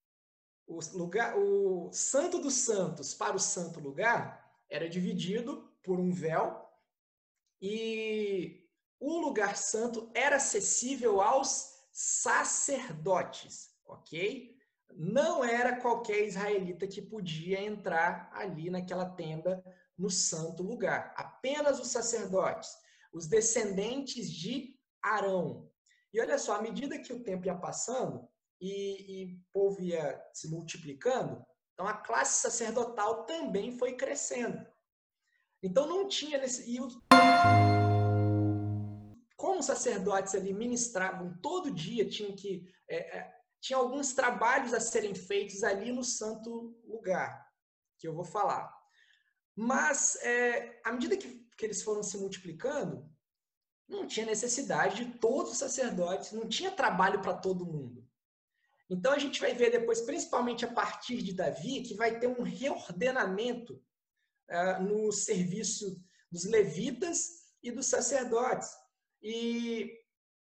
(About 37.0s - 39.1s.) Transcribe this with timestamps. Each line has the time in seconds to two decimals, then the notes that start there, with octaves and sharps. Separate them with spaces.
37.11 C4 F5
37.44 G#2